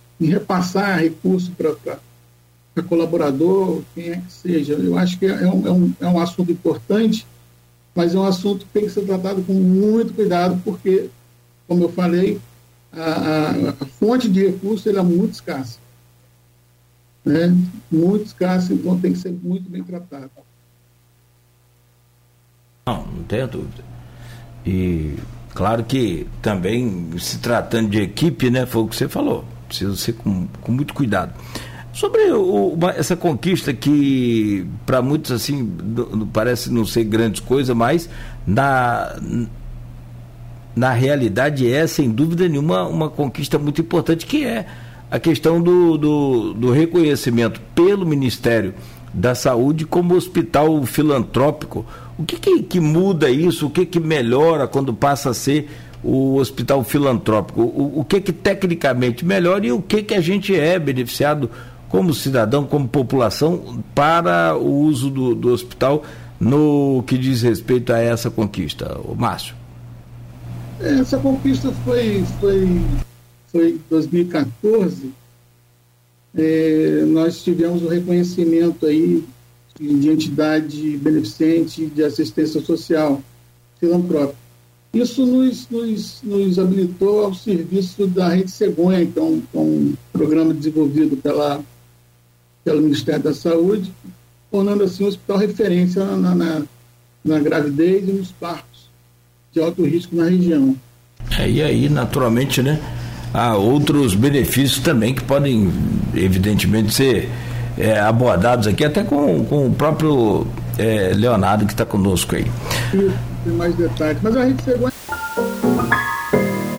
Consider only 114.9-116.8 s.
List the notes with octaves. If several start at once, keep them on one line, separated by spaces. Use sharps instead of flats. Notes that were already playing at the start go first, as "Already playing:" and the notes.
A5 F6
G3 A#3 A#4 C5
B2 F#3 A3 B3 G#4
C2 A#2 D#6
A#5 C6 C#6 G#6 A6 B6
G#1 A#2 G3 C5 C7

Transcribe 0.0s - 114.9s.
em repassar recursos para colaborador, quem é que seja. Eu acho que é um, é, um, é um assunto importante, mas é um assunto que tem que ser tratado com muito cuidado, porque, como eu falei, a, a, a fonte de recursos é muito escassa. Né? Muito escassa, então tem que ser muito bem tratado. Não, não tenho dúvida. E Claro que também, se tratando de equipe, né, foi o que você falou, precisa ser com, com muito cuidado. Sobre o, uma, essa conquista que, para muitos, assim, parece não ser grande coisa, mas na, na realidade é, sem dúvida nenhuma, uma conquista muito importante, que é a questão do, do, do reconhecimento pelo Ministério da Saúde como hospital filantrópico o que, que, que muda isso? O que, que melhora quando passa a ser o hospital filantrópico? O, o que, que tecnicamente melhora e o que, que a gente é beneficiado como cidadão, como população, para o uso do, do hospital no que diz respeito a essa conquista, o Márcio? Essa conquista foi, foi, foi em 2014. É, nós tivemos o reconhecimento aí de entidade beneficente de assistência social filantrópica. Isso nos, nos, nos habilitou ao serviço da Rede Cegonha, que é um, é um programa desenvolvido pela, pelo Ministério da Saúde, tornando assim o hospital referência na, na, na gravidez e nos partos de alto risco na região. É, e aí, naturalmente, né, há outros benefícios também que podem, evidentemente, ser é, abordados aqui, até com, com o próprio é, Leonardo que está conosco aí. Isso, tem mais detalhes. Mas a gente chegou